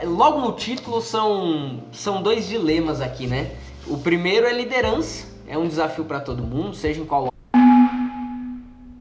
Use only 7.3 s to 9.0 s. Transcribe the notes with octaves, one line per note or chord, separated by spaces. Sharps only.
B3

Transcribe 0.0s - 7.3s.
logo no título são, são dois dilemas aqui, né? O primeiro é liderança. É um desafio para todo mundo, seja em qual